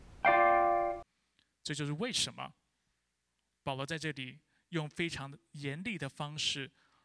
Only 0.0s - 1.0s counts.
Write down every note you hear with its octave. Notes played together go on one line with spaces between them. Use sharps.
F4 D5 F5 G5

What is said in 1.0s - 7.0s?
这就是为什么保罗在这里用非常严厉的方式